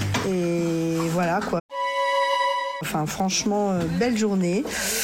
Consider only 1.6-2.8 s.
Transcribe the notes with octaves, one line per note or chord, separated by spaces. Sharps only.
C#5 B5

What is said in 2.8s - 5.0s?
Enfin, franchement, euh, belle journée,